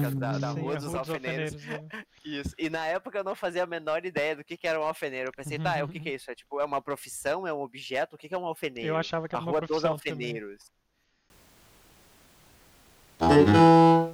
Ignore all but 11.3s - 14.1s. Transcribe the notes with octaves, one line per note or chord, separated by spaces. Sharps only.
E2
D3
F#2
G#2
E3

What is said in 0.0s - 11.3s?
da, da Sim, Rua a dos dos Alfeneiros. Alfeneiros, né? Isso. E na época eu não fazia a menor ideia do que, que era um alfeneiro. Eu pensei, tá, é, o que, que é isso? É tipo, é uma profissão, é um objeto? O que, que é um alfeneiro? Eu achava que a era uma Rua dos profissão também. Alfeneiros.